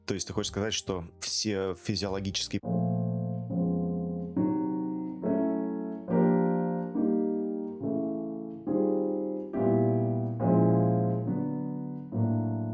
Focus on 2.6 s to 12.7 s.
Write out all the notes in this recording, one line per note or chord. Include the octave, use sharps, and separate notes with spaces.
A#2 F3 A3
F2 C#3 F3 G#3 B3
C3 D#3 F#3
F#3 A3 C#4 E4
F3 A#3 D4 G4 A#4
G3 A#3 D#4 G4
C#3 E3 A3
D#3 G3 C4 F4 G#4
A#2 G3 B3 E4 G4
A#2 F3 G#3 C#4 E4
D3 F#3 B3
A2 F#3 A#3 D4